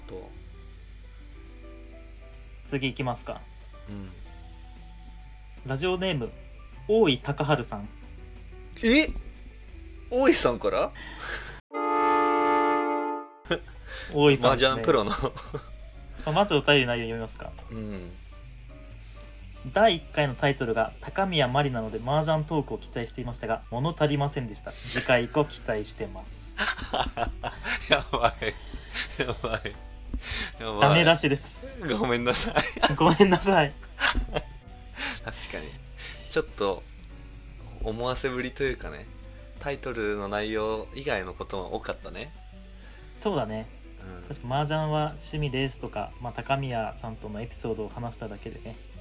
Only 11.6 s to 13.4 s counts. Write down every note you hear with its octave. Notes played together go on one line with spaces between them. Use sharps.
D4 F4 G#4 A4